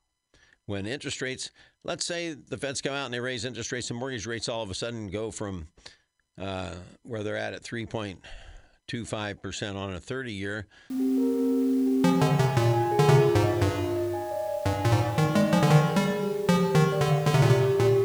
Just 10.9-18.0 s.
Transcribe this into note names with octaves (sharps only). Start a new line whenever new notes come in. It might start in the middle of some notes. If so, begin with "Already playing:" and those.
Already playing: C4
G4
A#4
C4
G4
C4
G4
F3 G#5
D3 D#5
C3 G#5
A#2 F4
G#5
G#4
D3
C3 F4
F4
G#2
D#5
G2 D#5
F4
D#5
G#5
D5
D5
G2 G#5
A#2 G#5
G#2
D5
D#3 D#4
G#3 D5
F3 G#5
D3
D#3 D5
G#4
G3
G#4
G4
G4
F3
G4
D#3 G4
D5
D3
F5
D3 D5
C3
A#2
C3 G4
G4
A#2 G4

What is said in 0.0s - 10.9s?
when interest rates, let's say the feds come out and they raise interest rates and mortgage rates all of a sudden go from uh, where they're at at 3.25% on a 30 year